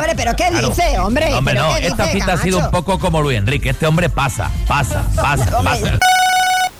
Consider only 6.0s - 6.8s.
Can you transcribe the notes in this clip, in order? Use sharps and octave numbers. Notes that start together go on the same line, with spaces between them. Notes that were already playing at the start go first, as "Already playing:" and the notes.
F#5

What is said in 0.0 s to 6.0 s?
hombre, pero ¿qué dice, hombre? Hombre, ¿Pero no. Esta cita ha sido un poco como Luis Enrique. Este hombre pasa, pasa, pasa, Hombre, pasa.